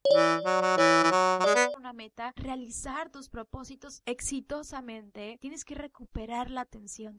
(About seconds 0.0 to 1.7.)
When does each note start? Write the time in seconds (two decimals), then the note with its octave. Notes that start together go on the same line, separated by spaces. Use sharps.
0.05 C#5
0.11 E3 D5
0.45 F#3
0.61 F#3
0.77 E3 C#5
1.03 E3
1.11 F#3
1.40 F#3
1.44 G#3 D5
1.55 B3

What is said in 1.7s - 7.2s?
una meta, realizar tus propósitos exitosamente, tienes que recuperar la atención,